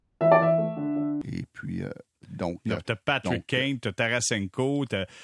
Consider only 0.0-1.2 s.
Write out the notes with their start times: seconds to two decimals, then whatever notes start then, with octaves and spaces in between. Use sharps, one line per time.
0.21 E3 E5
0.32 D5
0.40 E3 E5
0.58 A3
0.77 D3
0.96 D3